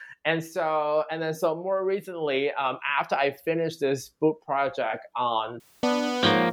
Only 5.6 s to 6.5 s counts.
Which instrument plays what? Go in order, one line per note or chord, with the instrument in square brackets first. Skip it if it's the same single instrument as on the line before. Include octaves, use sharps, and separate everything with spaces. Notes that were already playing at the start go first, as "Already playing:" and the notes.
[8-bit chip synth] B3 [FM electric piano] D4
[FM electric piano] G#2 C#5 F#5 [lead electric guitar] F3 A#3